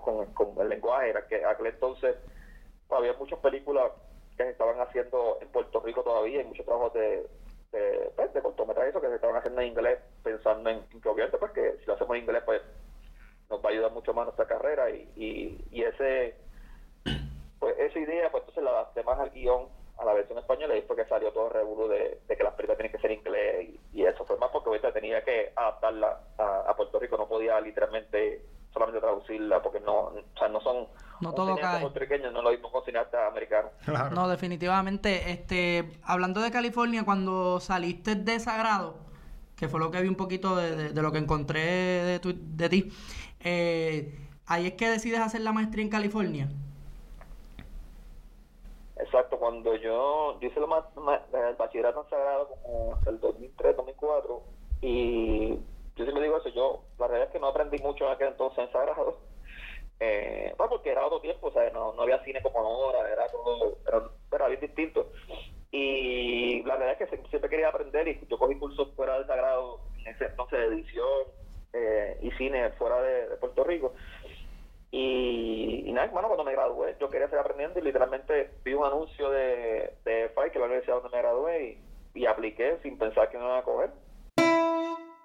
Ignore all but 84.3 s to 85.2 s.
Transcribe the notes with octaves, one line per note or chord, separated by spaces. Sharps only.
E4